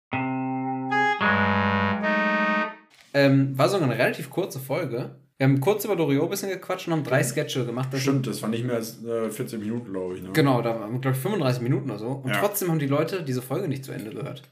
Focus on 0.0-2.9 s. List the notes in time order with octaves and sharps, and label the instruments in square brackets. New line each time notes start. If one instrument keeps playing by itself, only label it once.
[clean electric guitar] C3
[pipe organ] G#4 G#5
[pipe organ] G2 [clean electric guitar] F#3 G#3
[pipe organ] A3 D#4